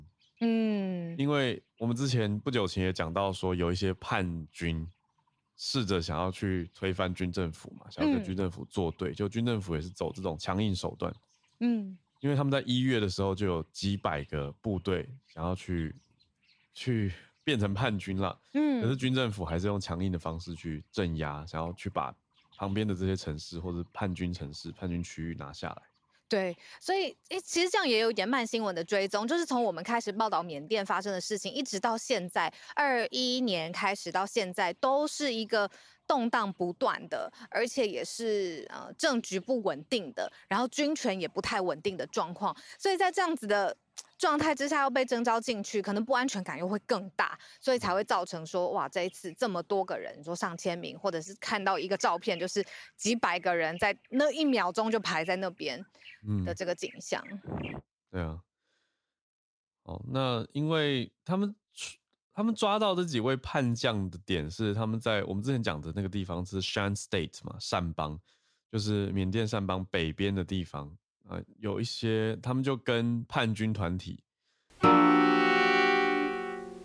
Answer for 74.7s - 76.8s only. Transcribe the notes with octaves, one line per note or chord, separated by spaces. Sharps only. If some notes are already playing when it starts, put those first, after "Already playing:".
F3 F#3 A#3 D4 F#4 G4 E6